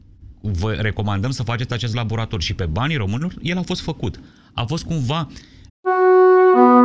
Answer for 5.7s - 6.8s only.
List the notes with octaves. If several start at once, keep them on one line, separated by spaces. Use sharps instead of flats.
F#4
B3